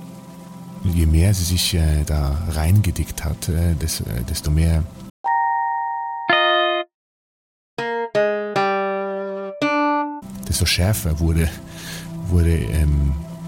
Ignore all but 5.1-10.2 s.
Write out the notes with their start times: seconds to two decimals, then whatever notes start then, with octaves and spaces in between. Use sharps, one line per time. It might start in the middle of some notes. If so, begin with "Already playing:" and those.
5.24 G5 A#5 A#6
6.30 F4 D#5
7.78 A#3
8.15 G#3
8.56 G3
9.62 D4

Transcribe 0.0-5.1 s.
je mehr sie sich äh, da reingedickt hat, äh, des, äh, desto mehr,